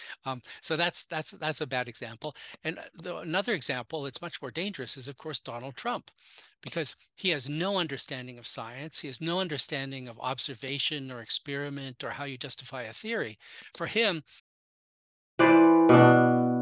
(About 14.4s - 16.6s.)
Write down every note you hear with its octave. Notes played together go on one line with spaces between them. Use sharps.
E3 B4 C5 D5
B2 D4